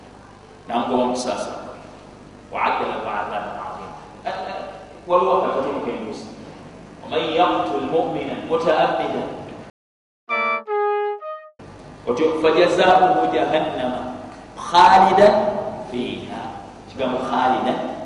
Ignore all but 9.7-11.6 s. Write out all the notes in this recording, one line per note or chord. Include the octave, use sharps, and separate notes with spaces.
A3 A#3 F4 D5 E5 D6
G#4
D#5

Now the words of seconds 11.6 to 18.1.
otyo fajazauhu jahannama khalidan fiha kigambo khalidan